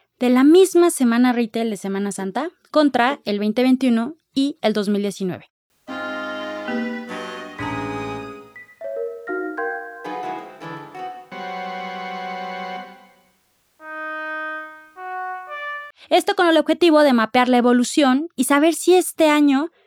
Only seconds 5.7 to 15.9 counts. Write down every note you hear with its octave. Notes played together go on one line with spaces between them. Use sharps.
G#2 C4 F4 D#5
A#3 B3 G4 B4
G2 F#3 D#5
A1 G#3 D4 G#4 A5 A#5 D#6
B6
C#5 E5
A#4
D#4 F#4 F5 F6 A#6
A#4 F5 G5 C6 G6 G#6
F#3 D#4 F4 G#4 B4
F3 G#3 A#3 E4 F#4
C4
D3 E3 G#3 D4
G#2
B3 C4 F#4
F#3 G3 B3 C5 C#5 F#5
D#4
F#4
D5